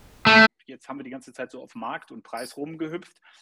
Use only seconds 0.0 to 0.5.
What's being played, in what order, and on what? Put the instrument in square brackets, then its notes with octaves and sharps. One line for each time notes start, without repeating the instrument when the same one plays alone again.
[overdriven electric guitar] A3